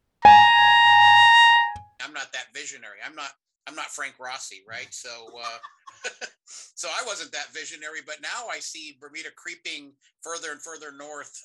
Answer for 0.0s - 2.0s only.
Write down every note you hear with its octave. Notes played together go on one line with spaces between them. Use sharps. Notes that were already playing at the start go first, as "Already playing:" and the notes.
G#5 A#5